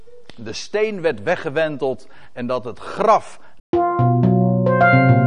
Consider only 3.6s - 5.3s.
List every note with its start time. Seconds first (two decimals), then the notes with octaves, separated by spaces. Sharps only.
3.73 F4
3.99 B2
4.23 F#3
4.66 C5
4.81 F5
4.93 C3
5.09 A#2